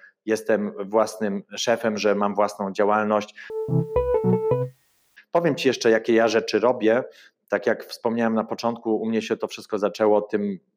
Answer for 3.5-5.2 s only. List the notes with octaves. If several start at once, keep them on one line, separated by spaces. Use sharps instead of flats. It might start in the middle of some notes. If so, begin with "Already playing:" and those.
Already playing: A4
C3 E3
C2 B4
A4
B2 F#3
A4
C3 B4